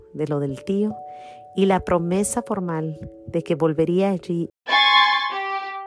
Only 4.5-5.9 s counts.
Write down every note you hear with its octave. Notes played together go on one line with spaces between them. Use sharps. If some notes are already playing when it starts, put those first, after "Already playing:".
G#5 C6 C#6 A6
G4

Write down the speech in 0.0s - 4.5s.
de lo del tío y la promesa formal de que volvería allí